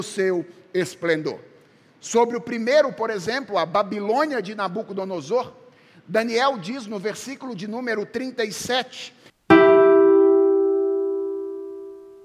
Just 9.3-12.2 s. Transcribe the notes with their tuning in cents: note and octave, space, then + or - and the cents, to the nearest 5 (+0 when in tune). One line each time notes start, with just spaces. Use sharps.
E4 +0 G4 +0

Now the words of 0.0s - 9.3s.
seu esplendor. Sobre o primeiro, por exemplo, a Babilônia de Nabucodonosor, Daniel diz no versículo de número 37